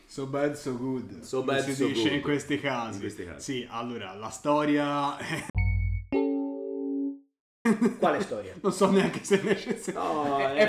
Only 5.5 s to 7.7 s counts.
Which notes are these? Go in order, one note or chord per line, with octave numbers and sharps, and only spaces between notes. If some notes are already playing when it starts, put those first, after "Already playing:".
G#1 F#2 C#7
C#4 G4 A4